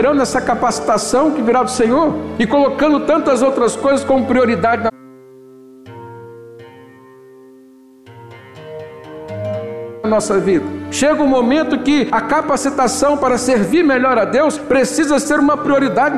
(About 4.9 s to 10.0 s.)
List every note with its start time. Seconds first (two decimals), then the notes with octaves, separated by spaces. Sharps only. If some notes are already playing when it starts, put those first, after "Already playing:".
Already playing: C3
5.86 A#2
6.59 C3
8.06 A#2
8.31 C3
8.55 D#2 D#3
8.79 C3
9.04 D#2 D#3
9.28 G#2 G#3
9.45 C4
9.53 A#2 A#3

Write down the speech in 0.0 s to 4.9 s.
Esperando essa capacitação que virá do Senhor e colocando tantas outras coisas como prioridade na